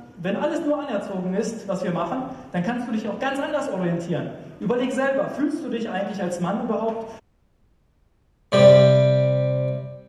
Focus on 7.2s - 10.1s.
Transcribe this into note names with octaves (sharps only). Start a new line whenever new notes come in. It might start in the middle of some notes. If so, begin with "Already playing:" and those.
C3 G3